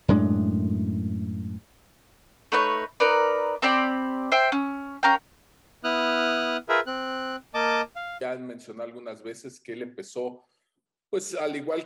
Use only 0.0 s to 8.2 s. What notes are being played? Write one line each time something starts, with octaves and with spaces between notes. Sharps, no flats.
F#2 A2 G#3 D4
A3 D#4 B4 C#5
D#4 A#4 B4 D5
C4 G4 D5 B5
C5 E5 G5
C#4
C#4 A#4 F5 G5
B3 E4 D#6 F6 F#6
F4 G#4 A#4 B4 E5
C4 F#6
A#3 D#5 A5 D6
F5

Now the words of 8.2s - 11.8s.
han mencionado algunas veces que él empezó, pues al igual